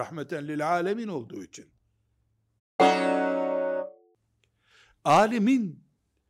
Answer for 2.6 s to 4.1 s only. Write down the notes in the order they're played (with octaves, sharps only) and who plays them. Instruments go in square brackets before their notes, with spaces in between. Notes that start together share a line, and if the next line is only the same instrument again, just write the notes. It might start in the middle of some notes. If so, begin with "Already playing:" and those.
[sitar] F#3 C#4 D#4 [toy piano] F4 A4 F#5 [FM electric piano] C#5 D5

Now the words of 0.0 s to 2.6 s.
Rahmeten lil alemin olduğu için.